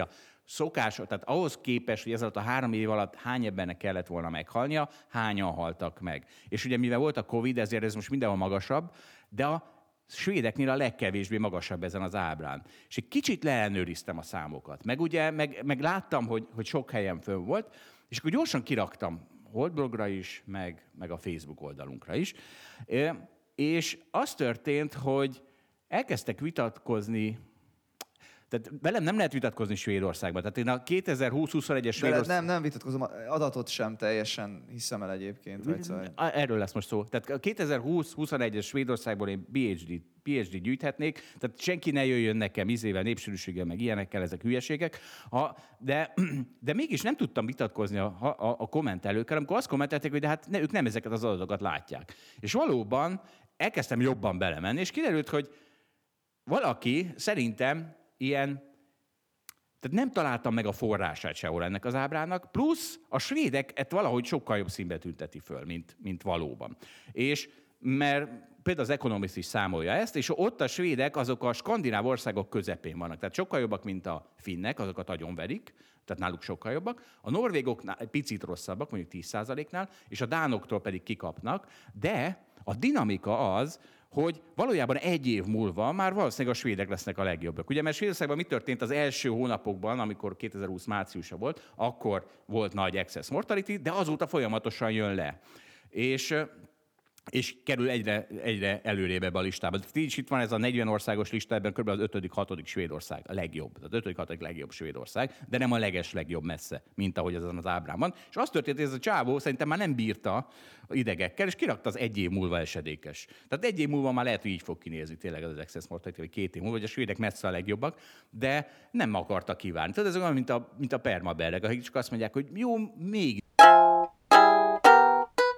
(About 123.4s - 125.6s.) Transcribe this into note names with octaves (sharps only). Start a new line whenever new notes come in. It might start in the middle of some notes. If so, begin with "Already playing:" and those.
F3 E5 G#5
G3 E4 G#4
B3 G4 A#4
B4